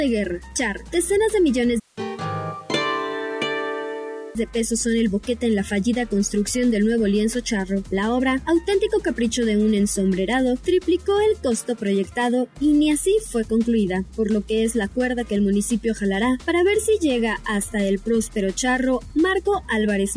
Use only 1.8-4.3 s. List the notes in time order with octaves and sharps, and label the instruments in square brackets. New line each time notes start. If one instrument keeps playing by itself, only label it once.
[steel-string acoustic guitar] A3 G4 A#4
[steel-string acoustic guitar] G#2 D#3 E3 [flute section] D6
[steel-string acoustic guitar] D4 E4 [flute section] G4 A4 [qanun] D5 C6
[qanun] D5